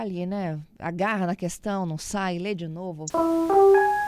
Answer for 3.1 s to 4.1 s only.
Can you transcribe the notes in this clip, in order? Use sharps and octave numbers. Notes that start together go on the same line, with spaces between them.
E4
G4
G#5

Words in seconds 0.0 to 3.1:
ali, né? Agarra na questão, não sai, lê de novo,